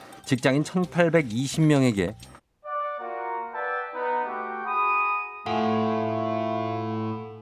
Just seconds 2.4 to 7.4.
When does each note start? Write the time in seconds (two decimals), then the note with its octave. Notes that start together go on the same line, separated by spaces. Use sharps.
2.65 D5 F#5
2.99 A#3 F4 F#4 A#4 F#5 A#5
3.53 B4 D5 E5 F#5 G5 A5
3.94 B3 D#4
4.25 A3 F#4 G4 F#5 G5
4.65 F#4 G#4 A#5 B5 D#6
5.46 A2 A3 F4 A4 F#5 G#5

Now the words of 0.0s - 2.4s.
직장인 1820명에게